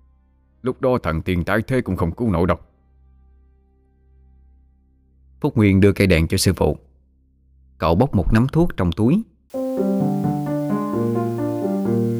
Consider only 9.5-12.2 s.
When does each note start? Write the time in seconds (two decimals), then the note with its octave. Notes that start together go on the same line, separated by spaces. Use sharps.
9.54 C4
9.77 G3
10.00 D3
10.24 D3
10.46 D4
10.70 G#3
10.93 A#2
11.15 F4
11.38 D4
11.62 G3
11.85 A#2